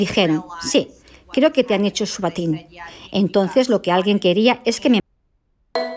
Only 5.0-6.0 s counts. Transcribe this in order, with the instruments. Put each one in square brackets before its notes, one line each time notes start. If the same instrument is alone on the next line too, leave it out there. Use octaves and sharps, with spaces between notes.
[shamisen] B3 [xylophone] E5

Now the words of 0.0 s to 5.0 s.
dijeron, sí, creo que te han hecho su batín. Entonces lo que alguien quería es que me